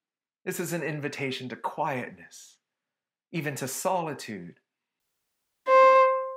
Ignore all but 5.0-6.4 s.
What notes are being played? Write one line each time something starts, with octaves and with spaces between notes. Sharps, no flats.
C5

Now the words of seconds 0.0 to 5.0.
This is an invitation to quietness, even to solitude.